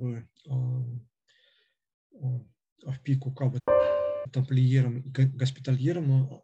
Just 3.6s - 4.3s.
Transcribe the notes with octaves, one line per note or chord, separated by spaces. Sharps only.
C5 D5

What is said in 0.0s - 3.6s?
бы в пику как бы